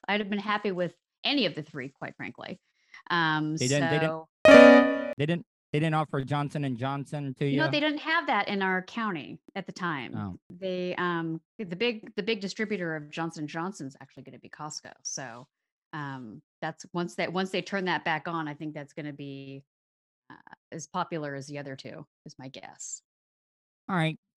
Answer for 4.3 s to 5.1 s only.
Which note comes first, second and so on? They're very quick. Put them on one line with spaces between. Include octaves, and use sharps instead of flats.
D#5 C#4 D5 B3